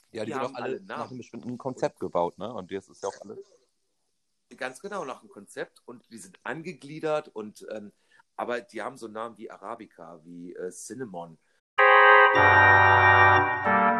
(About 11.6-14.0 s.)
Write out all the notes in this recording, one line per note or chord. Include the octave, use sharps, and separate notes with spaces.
G#4 C5 C#5 G5 A#5 B5
G2 B2 G5 A#5 D6 A#6
G3 A#3 A4